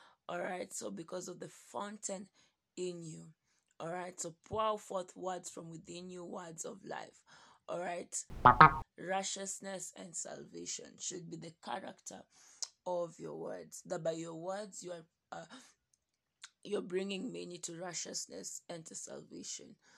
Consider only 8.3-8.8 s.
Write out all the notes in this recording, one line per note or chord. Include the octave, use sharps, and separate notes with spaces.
B2
D#3